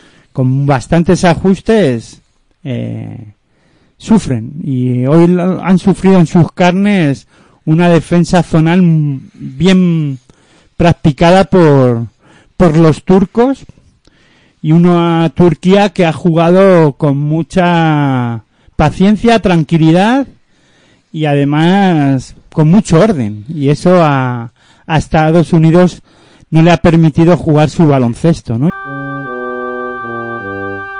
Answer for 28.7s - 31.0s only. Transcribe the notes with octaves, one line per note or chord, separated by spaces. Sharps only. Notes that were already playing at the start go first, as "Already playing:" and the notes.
Already playing: G4
C#3
B2
A#2
G2